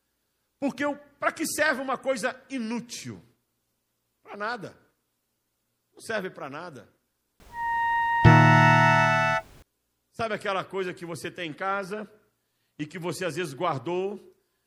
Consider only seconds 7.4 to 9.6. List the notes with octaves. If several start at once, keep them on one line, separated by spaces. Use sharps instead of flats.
A#5
A#2 D#3 E5 F#5 A5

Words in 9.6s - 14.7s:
Sabe aquela coisa que você tem em casa e que você às vezes guardou